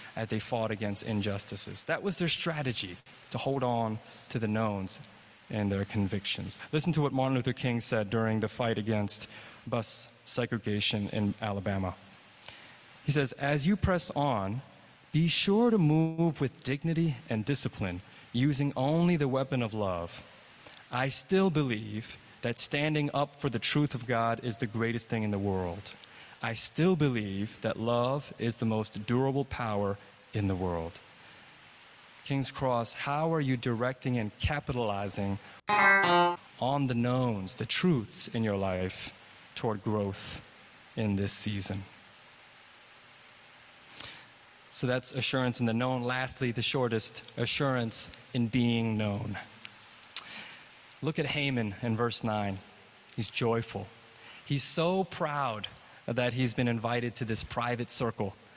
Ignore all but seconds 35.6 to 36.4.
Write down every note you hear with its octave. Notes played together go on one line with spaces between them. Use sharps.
G#3
G3
F3